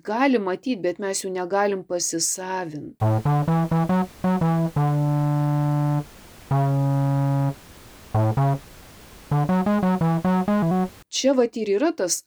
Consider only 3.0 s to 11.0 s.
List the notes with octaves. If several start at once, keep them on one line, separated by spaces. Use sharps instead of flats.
A2
D3
E3
E3
F#3
F#3
E3
D3
C#3
A2
C#3
D3
F#3
G#3
F#3
E3
F#3
G#3
E3
F#3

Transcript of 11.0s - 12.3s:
Čia va ir yra tas